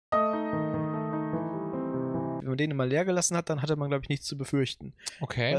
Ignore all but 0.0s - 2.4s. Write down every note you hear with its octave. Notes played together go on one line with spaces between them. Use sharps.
A3 D#5 D#6
D#4
D#3
D#3
A3
D#4
E3
G3
C4
C3
E3